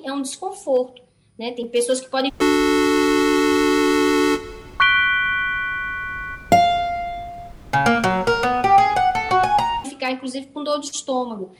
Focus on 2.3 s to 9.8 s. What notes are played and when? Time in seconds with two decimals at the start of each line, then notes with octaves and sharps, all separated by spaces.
2.40 D4 F#4 A4
4.80 C#6 F#6 B6 D7 G7
6.52 F5
7.73 C#3
7.86 A#3
8.04 F#3
8.27 A#4
8.43 B3
8.64 G4
8.78 G#4
8.96 F#5
9.15 A4
9.31 F#4
9.43 G#5
9.58 A#5